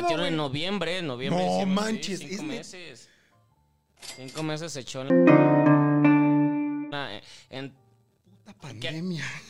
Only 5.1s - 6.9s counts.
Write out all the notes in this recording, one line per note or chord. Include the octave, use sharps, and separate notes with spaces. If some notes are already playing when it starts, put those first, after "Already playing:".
Already playing: F3 C4
D3 D#4
D3
D4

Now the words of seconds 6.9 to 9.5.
la. En, Puta pandemia.